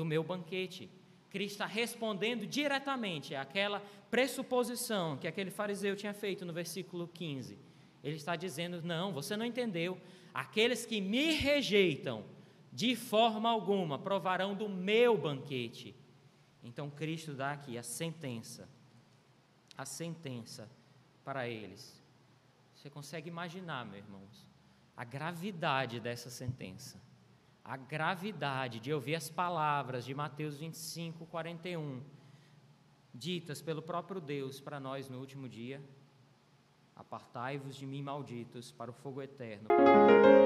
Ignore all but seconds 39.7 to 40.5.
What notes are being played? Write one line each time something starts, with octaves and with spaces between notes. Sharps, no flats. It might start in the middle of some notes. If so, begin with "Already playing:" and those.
Already playing: F4 G#4
C#4
G#4
G#3
G#3 A#4
C#4 C5